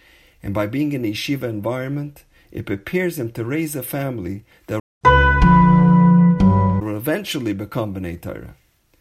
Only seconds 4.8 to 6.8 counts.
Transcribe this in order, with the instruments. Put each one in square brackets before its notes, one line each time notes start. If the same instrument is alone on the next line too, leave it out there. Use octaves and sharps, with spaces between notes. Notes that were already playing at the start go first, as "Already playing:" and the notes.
[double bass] C#2 [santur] B4
[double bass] D3 [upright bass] F3
[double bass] G2 [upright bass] F#3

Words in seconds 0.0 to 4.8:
And by being in a yeshiva environment, it prepares him to raise a family that